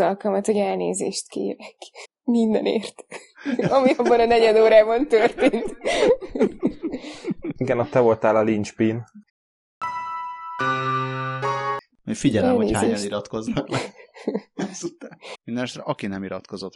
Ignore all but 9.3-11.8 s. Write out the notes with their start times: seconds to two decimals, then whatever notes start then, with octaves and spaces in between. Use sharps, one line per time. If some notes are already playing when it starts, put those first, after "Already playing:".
9.82 B5 E6
10.59 C3 D6 F#6
11.42 G#4 C#5 G#5 A#5 C#6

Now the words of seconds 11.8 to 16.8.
Én figyelem, Elnézést. hogy hányan iratkoznak le. Mindenesetre, aki nem iratkozott